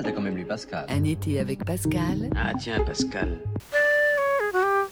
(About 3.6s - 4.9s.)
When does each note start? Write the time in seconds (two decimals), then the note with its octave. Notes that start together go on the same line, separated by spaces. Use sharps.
3.73 D5
4.18 C#5
4.40 G#4
4.53 F#4
4.63 G4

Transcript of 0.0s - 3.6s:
T'as quand même lu Pascal. Un été avec Pascal. Ah tiens, Pascal.